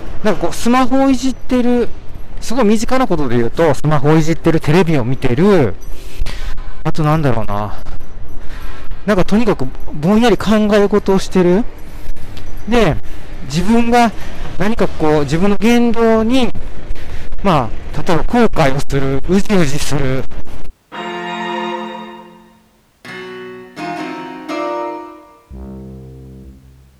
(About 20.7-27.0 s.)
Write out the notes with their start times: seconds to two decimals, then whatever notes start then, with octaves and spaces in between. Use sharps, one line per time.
20.93 F3 A3 A#5
23.05 B2 F#3
23.76 E3 G#3 D#4 F4
23.96 F3 C4 D#4 E4 F#4
24.49 D#4 F4 A#4 B4 D5 E5
25.51 C2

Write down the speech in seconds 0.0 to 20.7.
なんかこう、スマホをいじってる、すごい身近なことで言うと、スマホをいじってる、テレビを見てる、あとなんだろうな。なんかとにかくぼんやり考えることをしてる。で、自分が何かこう、自分の言動にまあ、例えば後悔をする、うじうじする、